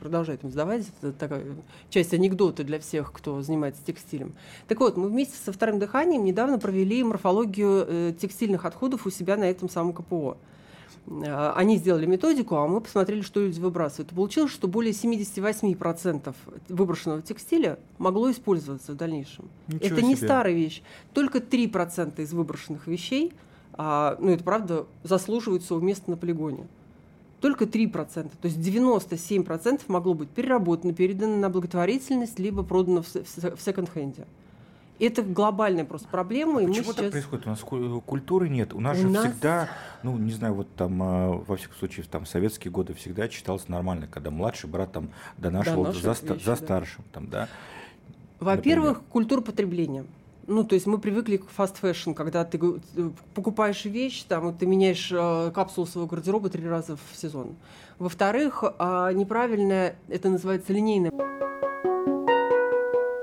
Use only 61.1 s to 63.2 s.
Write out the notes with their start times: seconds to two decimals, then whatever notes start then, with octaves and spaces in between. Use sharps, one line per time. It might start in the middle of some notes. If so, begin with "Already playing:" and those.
Already playing: C#4
61.19 C#5
61.41 C#5
61.63 C#5
61.85 F#4
62.07 C#4
62.28 B4 A#5
62.51 B4
62.72 B4
62.94 B4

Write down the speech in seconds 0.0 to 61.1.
продолжает им сдавать. Это такая часть анекдота для всех, кто занимается текстилем. Так вот, мы вместе со вторым дыханием недавно провели морфологию э, текстильных отходов у себя на этом самом КПО. Э, они сделали методику, а мы посмотрели, что люди выбрасывают. И получилось, что более 78% выброшенного текстиля могло использоваться в дальнейшем. Ничего это себе. не старая вещь. Только 3% из выброшенных вещей, а, ну это правда, заслуживают своего места на полигоне. Только 3%. То есть 97% могло быть переработано, передано на благотворительность, либо продано в, в секонд-хенде. Это глобальная просто проблема. А и почему мы так происходит? У нас культуры нет. У нас у же нас... всегда, ну, не знаю, вот там, а, во всяком случае, там, советские годы всегда читалось нормально, когда младший брат там донашивал за, вещи, за старшим, да. там, да. Во-первых, культура потребления. Ну, то есть мы привыкли к fast fashion, когда ты покупаешь вещь, там, ты меняешь э, капсулу своего гардероба три раза в сезон. Во-вторых, э, неправильная, это называется линейная